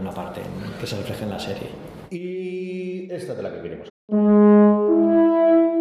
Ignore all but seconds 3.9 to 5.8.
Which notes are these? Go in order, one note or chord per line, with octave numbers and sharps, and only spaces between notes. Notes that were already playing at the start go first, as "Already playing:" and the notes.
G#3
E4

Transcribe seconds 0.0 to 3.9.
una parte que se refleje en la serie. Y esta de la que queremos